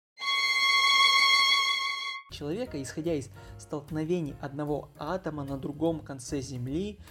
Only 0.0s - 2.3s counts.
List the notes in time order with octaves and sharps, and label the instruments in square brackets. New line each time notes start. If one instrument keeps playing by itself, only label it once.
[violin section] C#6 C7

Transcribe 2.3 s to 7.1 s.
человека, исходя из столкновений одного атома на другом конце Земли